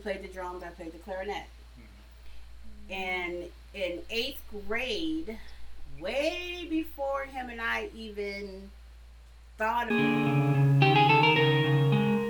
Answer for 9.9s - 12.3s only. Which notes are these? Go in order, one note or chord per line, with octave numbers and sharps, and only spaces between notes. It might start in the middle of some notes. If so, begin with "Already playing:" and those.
Already playing: A#3 G#4
D3
C#3
C#3
D#3 G4
G#4
D#3 A4
A#4
C#3 A#4
C#3
G#3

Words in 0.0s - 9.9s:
played the drums, I played the clarinet. And in eighth grade, way before him and I even thought